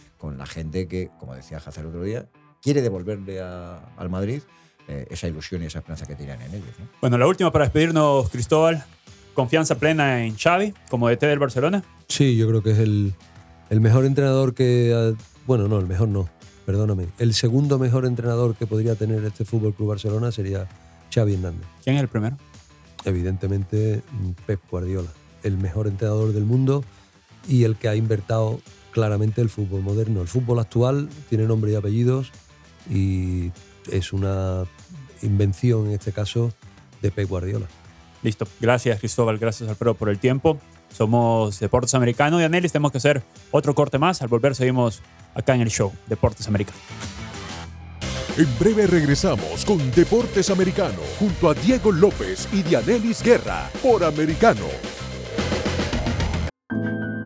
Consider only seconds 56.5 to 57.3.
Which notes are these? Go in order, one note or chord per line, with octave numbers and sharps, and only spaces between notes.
A2 E3 G#3 B3 G6
G6
F#6